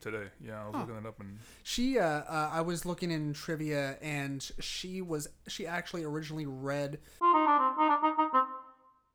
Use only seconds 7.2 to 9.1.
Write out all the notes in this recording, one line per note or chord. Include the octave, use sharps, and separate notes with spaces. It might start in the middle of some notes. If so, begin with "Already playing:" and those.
F4
D#4
D4
C4
D#4
D4
D#4
D#4
C4